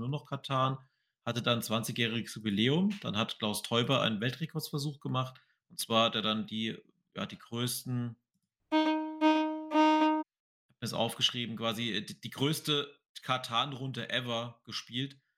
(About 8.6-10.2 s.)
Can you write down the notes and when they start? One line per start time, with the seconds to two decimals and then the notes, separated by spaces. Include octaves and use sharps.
8.72 D#4
9.22 D#4
9.73 D#4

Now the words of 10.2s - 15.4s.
ich habe mir es aufgeschrieben, quasi äh, die, die größte Katan-Runde ever gespielt.